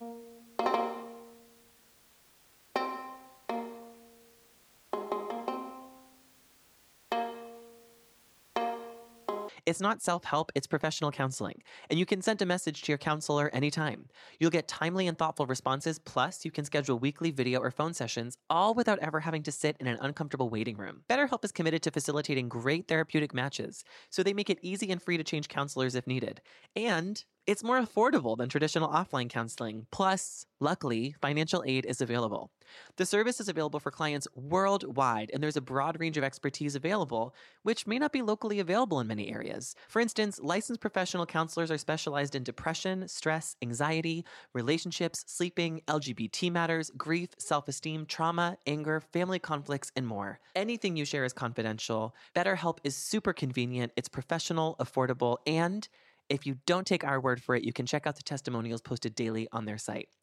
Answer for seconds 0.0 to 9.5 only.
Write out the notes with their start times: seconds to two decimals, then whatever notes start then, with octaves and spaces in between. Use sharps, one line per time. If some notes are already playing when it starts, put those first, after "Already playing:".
Already playing: A#3
0.59 A#3
0.66 C4
0.74 A#3
2.76 C4
3.49 A#3
4.93 G#3
5.12 G#3
5.30 A#3
5.48 C4
7.12 A#3
8.56 A#3
9.28 G#3